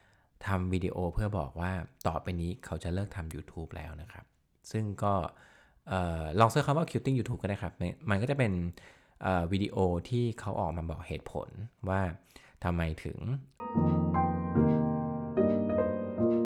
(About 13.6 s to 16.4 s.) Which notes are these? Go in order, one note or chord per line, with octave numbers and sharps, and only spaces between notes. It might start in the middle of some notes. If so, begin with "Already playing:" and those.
Already playing: A#5 D#6
F2 D#3 A#3
G5 C6
C3 D#3 A#3 D#4
G2 G3 A#3 D#4 D#5
D#5
C5
A#2 A#3 F4 D#5